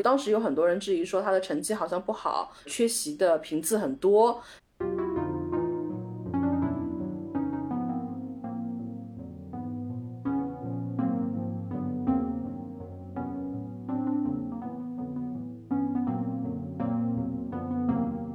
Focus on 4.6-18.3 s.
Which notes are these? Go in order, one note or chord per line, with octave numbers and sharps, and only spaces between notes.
E2 B2 F#3 F4 G4
E4 F#4
F2 D3 F3 D#4 F4
A2 E3 D#4 F4
A#2 F#3
F#2 D3 F3
C#4
D4
D#4
E2 B2 F#3 D4 E4
G2 D#3 F#3
F2 C#3 E3 C#4 D#4
C#4 D#4
G#2 F3 B3
A#3 C4
G#2 F3
A2 F3 A#3 C4
A2 F#3
F2 D3 F#3
G#2 E3 B3
A#2 F3
E2 C#3 E3 B3 C#4
A#2 F3
G#2 D#3 F#3 A#3 C4
G#2 F3
G2 D3 F#3 B3
E2 C#3 F#3 A#3 C4
G2 D#3 F#3
F#2 D#3 F#3
E2 C3 D#3 F#3 B3 C#4
A2 F#3
A2 F#3 C4 D4
C4 D4
E2 C#3 F#3 A#3 C4
A#3
A2 E3 B3
B3
F2 D3 F#3 B3
B3
A2 E3
G2 E3 B3 C#4
B3
A#2 F#3 A#3 C4
F#2 D3 F#3
A#2 F#3 A#3 C4
E2 B2 F#3
F#2 D3 F3 B3
B3
E2 C3 D#3 F#3 A#3 C4